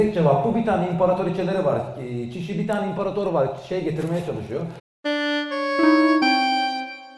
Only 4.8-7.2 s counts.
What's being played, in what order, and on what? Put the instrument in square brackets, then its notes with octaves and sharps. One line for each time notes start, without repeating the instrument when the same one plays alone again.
[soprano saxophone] D4
C#5
[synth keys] D#4 E4
[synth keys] C4 [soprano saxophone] G5